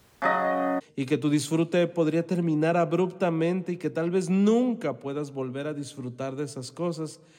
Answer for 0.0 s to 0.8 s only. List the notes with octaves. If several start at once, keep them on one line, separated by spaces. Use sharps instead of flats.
C#3 F#3 D#5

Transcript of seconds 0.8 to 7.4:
y que tu disfrute podría terminar abruptamente y que tal vez nunca puedas volver a disfrutar de esas cosas.